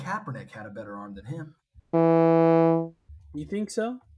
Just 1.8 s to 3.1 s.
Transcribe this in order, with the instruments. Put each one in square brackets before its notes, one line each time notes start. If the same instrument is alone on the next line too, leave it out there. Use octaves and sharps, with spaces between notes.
[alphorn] E3